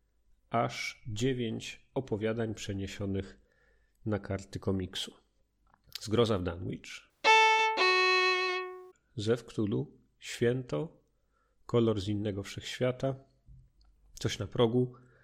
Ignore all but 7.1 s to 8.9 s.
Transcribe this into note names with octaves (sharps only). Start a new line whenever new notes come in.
A4
F#4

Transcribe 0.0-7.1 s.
aż dziewięć opowiadań przeniesionych na karty komiksu. Zgroza w Dunwich,